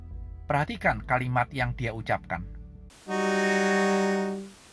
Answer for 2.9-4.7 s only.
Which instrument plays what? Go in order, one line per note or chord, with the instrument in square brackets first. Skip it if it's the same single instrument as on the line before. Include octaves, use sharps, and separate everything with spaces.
[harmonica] F#3 D#4 F#4 [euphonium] G3